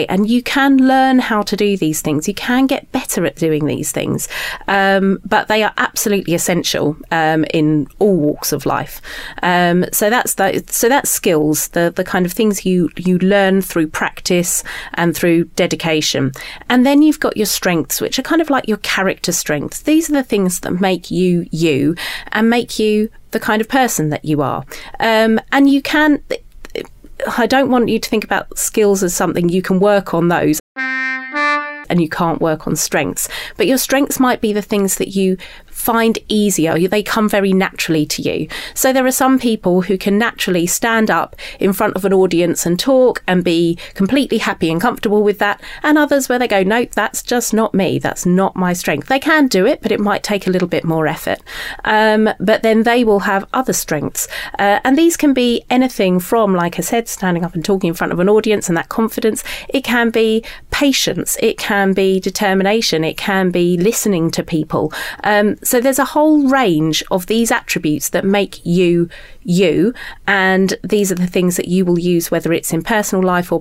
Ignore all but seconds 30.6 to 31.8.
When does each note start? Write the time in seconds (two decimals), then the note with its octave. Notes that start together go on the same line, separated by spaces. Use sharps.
30.77 C4
31.34 D4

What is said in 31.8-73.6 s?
and you can't work on strengths. But your strengths might be the things that you find easier. They come very naturally to you. So there are some people who can naturally stand up in front of an audience and talk and be completely happy and comfortable with that. And others where they go, nope, that's just not me. That's not my strength. They can do it, but it might take a little bit more effort. Um, but then they will have other strengths. Uh, and these can be anything from, like I said, standing up and talking in front of an audience and that confidence. It can be patience. It can be determination. It can be listening to people. Um, so there's a whole range of these attributes that make you you, and these are the things that you will use whether it's in personal life or